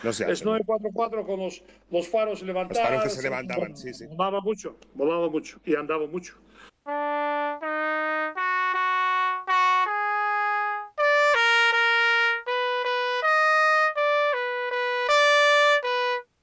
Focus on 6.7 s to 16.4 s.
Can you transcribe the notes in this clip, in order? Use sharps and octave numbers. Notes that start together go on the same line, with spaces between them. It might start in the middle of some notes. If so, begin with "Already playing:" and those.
D4
D#4
F#4
F#4
F#4
G#4
D5
A#4
A#4
B4
B4
D#5
D5
B4
B4
D5
B4